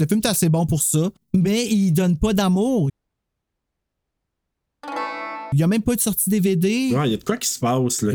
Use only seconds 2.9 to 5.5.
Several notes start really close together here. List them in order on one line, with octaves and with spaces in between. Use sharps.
D4 C#4 E3 A3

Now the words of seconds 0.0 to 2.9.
Le film est assez bon pour ça, mais il donne pas d'amour.